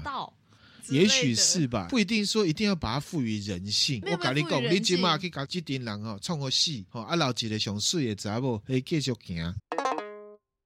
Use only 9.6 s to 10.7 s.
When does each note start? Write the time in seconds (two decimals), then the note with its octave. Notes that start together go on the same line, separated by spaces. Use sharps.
9.72 E3
9.78 C#4
9.85 C4
9.92 D#3
9.98 G#3